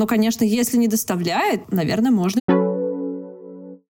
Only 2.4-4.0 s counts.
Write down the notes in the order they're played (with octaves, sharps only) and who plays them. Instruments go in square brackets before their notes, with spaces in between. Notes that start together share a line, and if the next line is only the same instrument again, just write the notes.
[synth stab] F#3 C#4 A4 B4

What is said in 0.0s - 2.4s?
Но, конечно, если не доставляет, наверное, можно